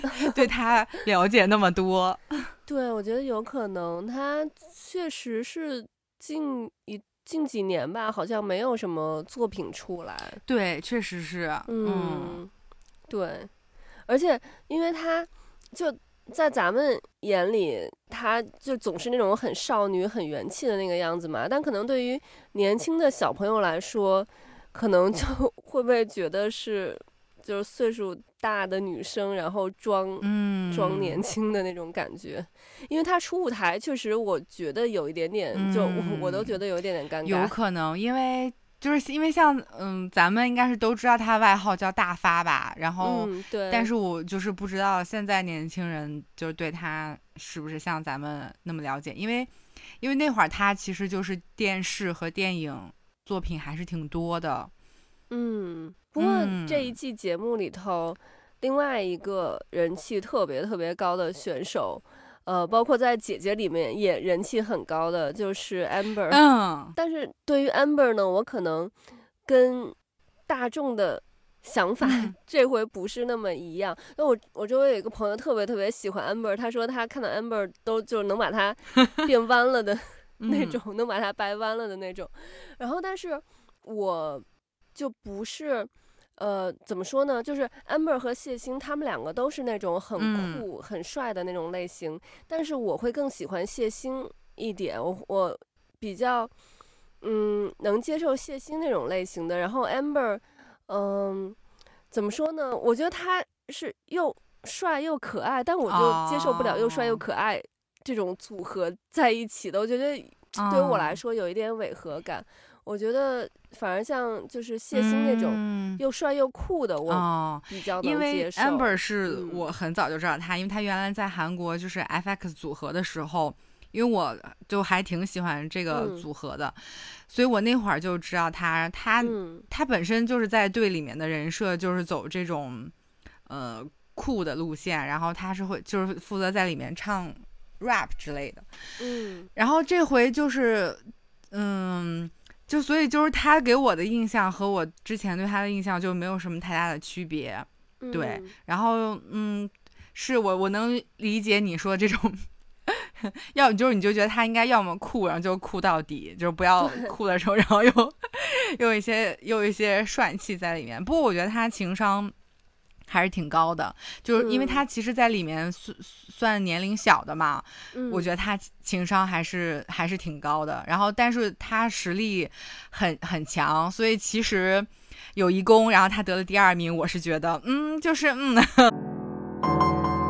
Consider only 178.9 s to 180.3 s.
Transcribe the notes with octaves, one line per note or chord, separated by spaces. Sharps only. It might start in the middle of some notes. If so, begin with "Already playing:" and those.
Already playing: E1 E2 D3
E1 E2 D3 F#3 C6
C6
C6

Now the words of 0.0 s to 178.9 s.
对他了解那么多。对，我觉得有可能，他确实是近一近几年吧，好像没有什么作品出来。对，确实是。嗯，对，而且因为他就。在咱们眼里，她就总是那种很少女、很元气的那个样子嘛。但可能对于年轻的小朋友来说，可能就会不会觉得是就是岁数大的女生，然后装装年轻的那种感觉。因为她出舞台，确实我觉得有一点点，就我都觉得有一点点尴尬。有可能，因为。就是因为像嗯，咱们应该是都知道他外号叫大发吧，然后，对，但是我就是不知道现在年轻人就是对他是不是像咱们那么了解，因为，因为那会儿他其实就是电视和电影作品还是挺多的，嗯，不过这一季节目里头，另外一个人气特别特别高的选手。呃，包括在姐姐里面也人气很高的就是 Amber，嗯，但是对于 Amber 呢，我可能 跟大众的想法这回不是那么一样。那我我周围有一个朋友特别特别喜欢 Amber，他说他看到 Amber 都就能把它 变弯了的那种，能把它掰弯了的那种。然后，但是我就不是。呃，怎么说呢？就是 Amber 和谢欣，他们两个都是那种很酷、很帅的那种类型。但是我会更喜欢谢欣一点，我我比较嗯能接受谢欣那种类型的。然后 Amber，嗯，怎么说呢？我觉得他是又帅又可爱，但我就接受不了又帅又可爱这种组合在一起的。我觉得对于我来说有一点违和感。我觉得反而像就是谢欣那种又帅又酷的，我比较能接受。因为 Amber 是我很早就知道他，因为他原来在韩国就是 FX 组合的时候 因为我就还挺喜欢这个组合的，所以我那会儿就知道他，他他本身就是在队里面的人设就是走这种呃酷的路线，然后他是会就是负责在里面唱 rap 之类的，嗯，然后这回就是嗯，就所以就是他给我的印象和我之前对他的印象就没有什么太大的区别，对，然后嗯，是我我能理解你说这种。要就是你就觉得他应该要么酷，然后就酷到底，就是不要酷的时候，然后又又一些又一些帅气在里面。不过我觉得他情商还是挺高的，就是因为他其实在里面算算年龄小的嘛，我觉得他情商还是还是挺高的。然后但是他实力很很强，所以其实。有一公，然后他得了第二名，我是觉得，嗯，就是嗯，